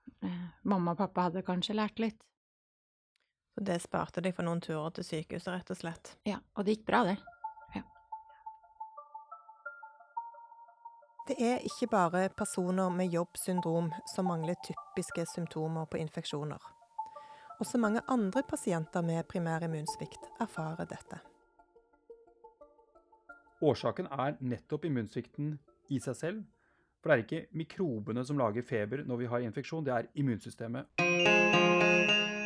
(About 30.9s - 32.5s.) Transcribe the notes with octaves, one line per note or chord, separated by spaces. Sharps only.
F3 D#7
F7
G#3 E7
F3 F7
G#3 D#7
G#3 F7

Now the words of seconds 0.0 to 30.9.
Uh, mamma og pappa hadde kanskje lært litt. Så det sparte deg for noen turer til sykehuset, rett og slett? Ja, og det gikk bra, det. Det er ikke bare personer med jobbsyndrom som mangler typiske symptomer på infeksjoner. Også mange andre pasienter med primær immunsvikt erfarer dette. Årsaken er nettopp immunsvikten i seg selv. For det er ikke mikrobene som lager feber når vi har infeksjon, det er immunsystemet.